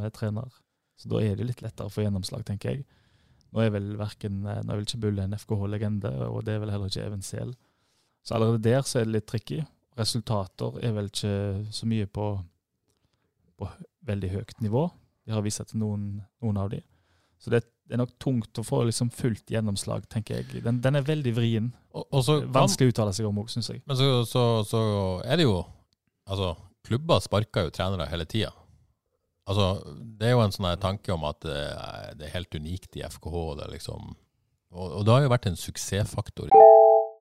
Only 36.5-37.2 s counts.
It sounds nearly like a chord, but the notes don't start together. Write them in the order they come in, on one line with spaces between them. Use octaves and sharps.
G5 A4 G#5 E5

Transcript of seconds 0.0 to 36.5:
er trener. Så da er det litt lettere å få gjennomslag, tenker jeg. Nå er vel verken, eh, nå er vel ikke Bulle en FKH-legende, og det er vel heller ikke Even Sehl. Så allerede der så er det litt tricky. Resultater er vel ikke så mye på, på veldig høyt nivå. De har vist seg til noen, noen av de. Så det, det, er nok tungt å få liksom fullt gjennomslag, tenker jeg. Den, den er veldig vrien. Og, og så, Vanskelig å uttale seg om òg, syns jeg. Men så, så, så, er det jo Altså, klubber sparker jo trenere hele tida. Altså, det er jo en sånn tanke om at uh, det er helt unikt i FKH. Det liksom, og, og, det har jo vært en suksessfaktor.